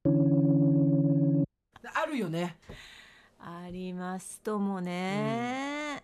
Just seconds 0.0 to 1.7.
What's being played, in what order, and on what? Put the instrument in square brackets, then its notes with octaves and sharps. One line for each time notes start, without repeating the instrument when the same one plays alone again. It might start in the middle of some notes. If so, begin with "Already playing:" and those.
[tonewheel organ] D3 E3 C#4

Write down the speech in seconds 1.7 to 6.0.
あるよね。ありますともね、